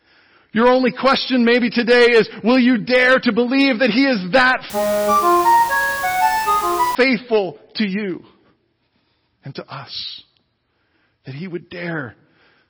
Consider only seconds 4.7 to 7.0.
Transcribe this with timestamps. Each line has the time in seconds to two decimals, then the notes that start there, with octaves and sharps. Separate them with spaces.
4.74 G#3
5.08 D6
5.22 F4
5.45 A#5
5.70 C#5
6.03 F#5
6.21 A5
6.47 G#4
6.62 F4
6.79 B5